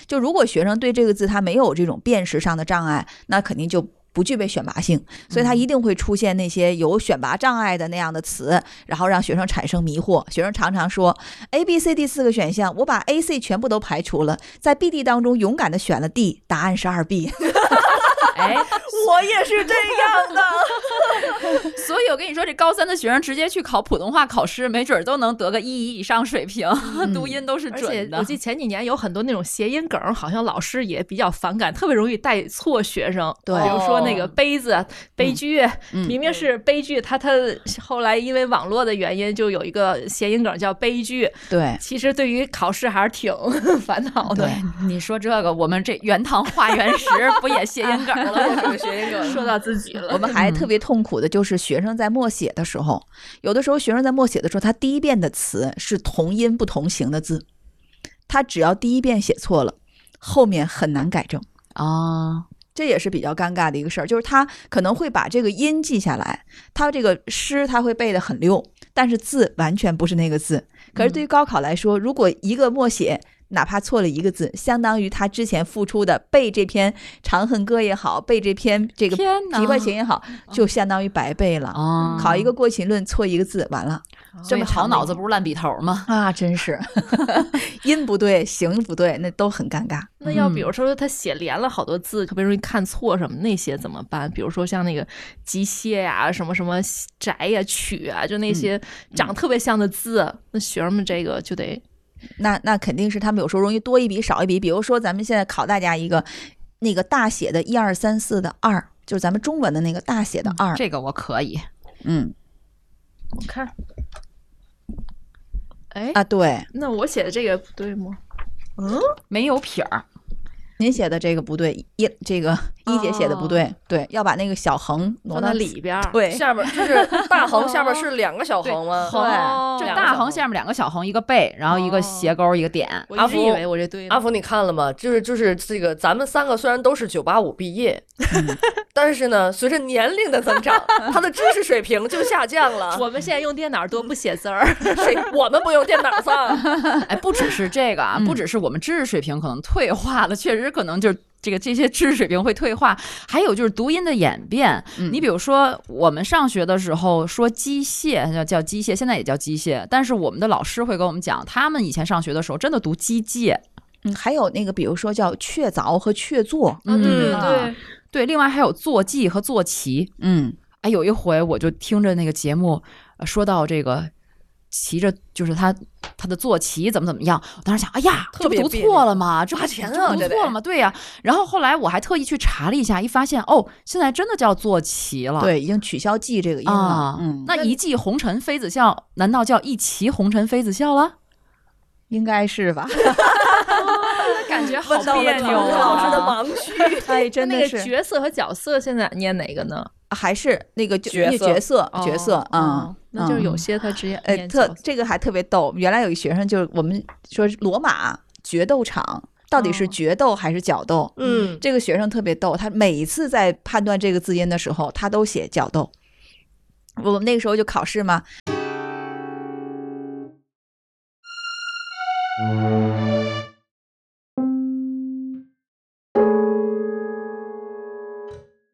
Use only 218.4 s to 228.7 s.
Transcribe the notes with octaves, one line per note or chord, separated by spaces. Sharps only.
C#3 D#4 F#4 G4 A4
F6
F#5
A2
D5
C4
A3 A#3 G#4 B4 C#5 D5